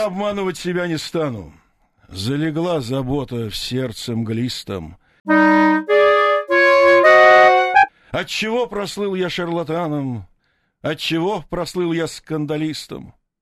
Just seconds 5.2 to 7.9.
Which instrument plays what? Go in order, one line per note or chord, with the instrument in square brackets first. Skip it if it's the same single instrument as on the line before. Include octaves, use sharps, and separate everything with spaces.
[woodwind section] G3 D#4
G#4 D5
F4 C#5
[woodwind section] F#4 C5 F#5 [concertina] D#5
[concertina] G5 G#5